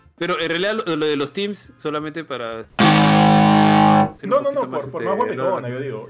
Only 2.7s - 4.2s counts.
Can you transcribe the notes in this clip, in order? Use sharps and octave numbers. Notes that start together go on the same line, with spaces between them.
G#2 D#3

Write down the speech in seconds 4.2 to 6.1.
no, no, no, por, más, por más este, guapetona, yo digo.